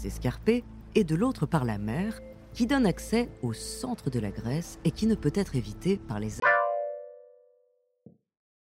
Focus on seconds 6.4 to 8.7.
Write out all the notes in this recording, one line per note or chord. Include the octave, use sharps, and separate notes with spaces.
B4 C5 D5 F5